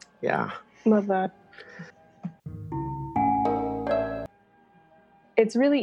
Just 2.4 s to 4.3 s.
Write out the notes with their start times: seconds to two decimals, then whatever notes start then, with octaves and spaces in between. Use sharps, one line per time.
2.46 D#2 G#2 D#3
2.72 C2 C#3 C4 E4
3.16 A1 A2 A3 C#4 F#5 G#5
3.45 D#4 A#4
3.87 D4 C#5 D5 E5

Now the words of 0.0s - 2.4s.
Yeah. Love that.